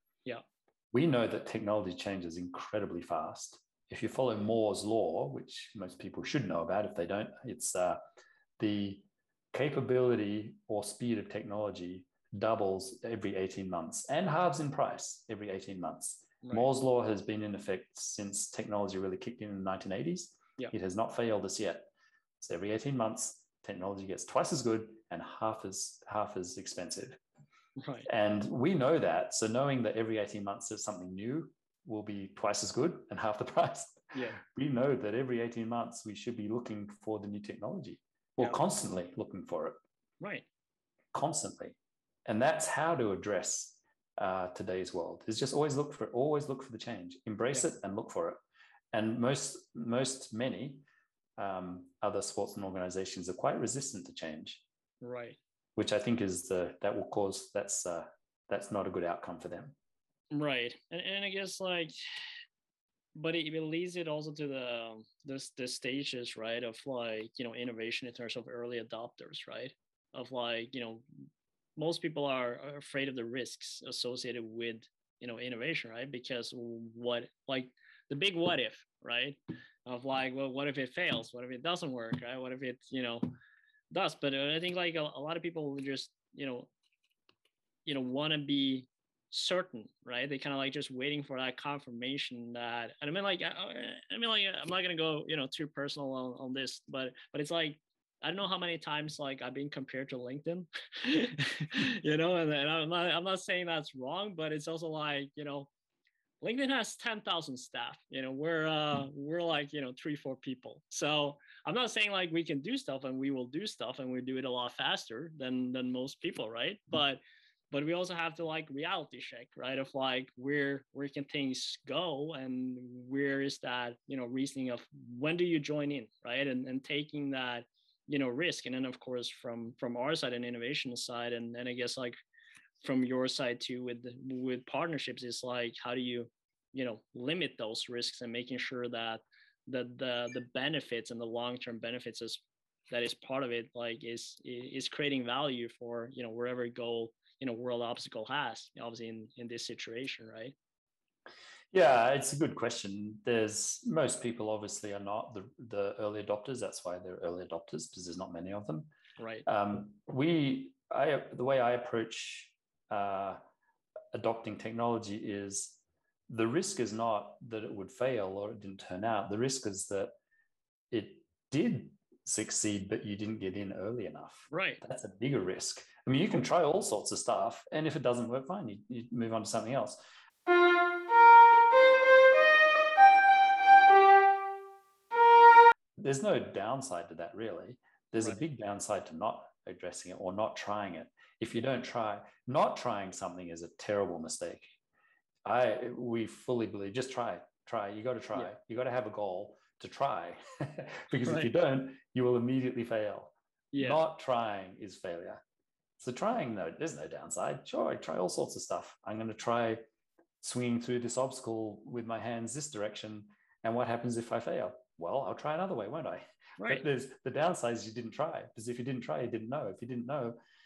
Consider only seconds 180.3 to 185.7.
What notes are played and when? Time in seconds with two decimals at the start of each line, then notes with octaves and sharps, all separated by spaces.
180.48 F4
181.10 A#4
181.72 C5
182.04 C5
182.35 D#5
182.97 G5
183.28 G5
183.60 G5
183.91 G4
185.15 A#4